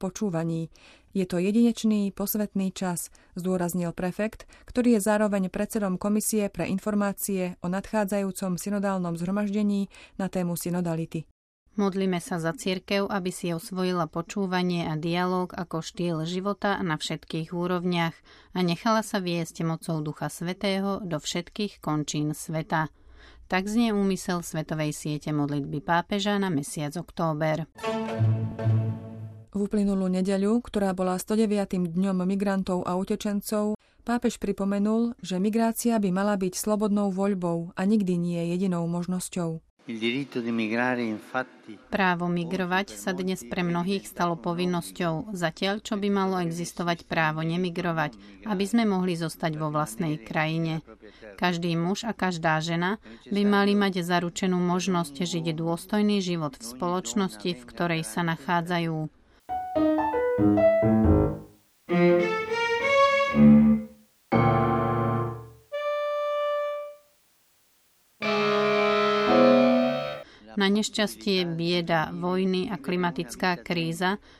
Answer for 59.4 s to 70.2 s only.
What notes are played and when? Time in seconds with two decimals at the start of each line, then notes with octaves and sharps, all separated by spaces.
59.49 F#5
59.76 D#4
59.98 A5
60.13 B4
60.38 G#2
60.57 E5
60.82 A2
61.04 G#1
61.88 F3
62.19 A4
62.49 A#4
62.81 C#5
63.33 D2
64.32 D2 A#2 E3 C#4 G5 C#7
65.73 D5
68.23 G#3 D5 E5
69.27 B3 E4 C5 C#5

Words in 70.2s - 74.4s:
Na nešťastie, bieda, vojny a klimatická kríza